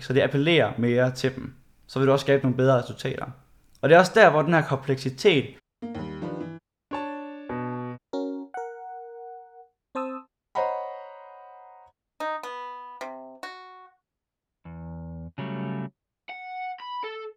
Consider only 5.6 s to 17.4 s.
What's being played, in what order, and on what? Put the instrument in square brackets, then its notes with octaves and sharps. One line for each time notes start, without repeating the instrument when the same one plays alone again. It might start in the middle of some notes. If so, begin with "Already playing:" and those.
[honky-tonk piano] A#3
D#2 G3
D#3 F3 D4 G4 B4
E3
[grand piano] D4 C#5 A5
[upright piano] B2
[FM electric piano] C#4 F#4 A#4
A#4 F#5
C4 C5 A5 D#6 E6
[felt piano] C5 C#5 D#5 F#5 A#5 B5
[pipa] D#4
B3
C3
F#4
[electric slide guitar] E2
C#3 F#3 G3 A3
[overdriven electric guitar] F#5
B5
A4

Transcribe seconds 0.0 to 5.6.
Så det appellerer mere til dem. Så vil du også skabe nogle bedre resultater. Og det er også der, hvor den her kompleksitet